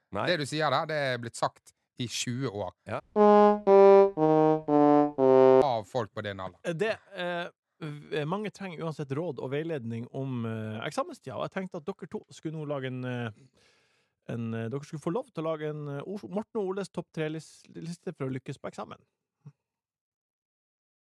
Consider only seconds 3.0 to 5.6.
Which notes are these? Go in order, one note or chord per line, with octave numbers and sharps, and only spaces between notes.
G#3
G3
D#3
D3
C3